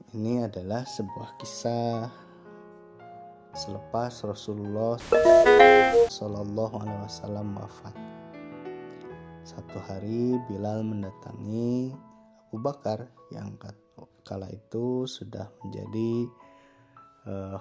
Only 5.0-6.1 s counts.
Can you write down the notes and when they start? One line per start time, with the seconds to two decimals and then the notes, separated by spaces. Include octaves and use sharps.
5.12 A#4 D#5
5.25 F4 D#5 E5
5.46 B3 G#4
5.59 C4 F5
5.93 A#4